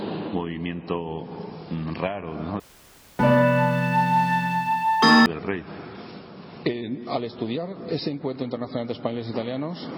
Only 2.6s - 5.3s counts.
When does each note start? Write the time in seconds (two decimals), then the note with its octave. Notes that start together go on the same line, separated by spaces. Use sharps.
3.19 C3 F3 B3 D5 A5
5.02 D#3 A#3 C#6 E6 A6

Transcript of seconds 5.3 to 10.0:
del rey? Eh, al estudiar ese encuentro internacional de españoles e italianos,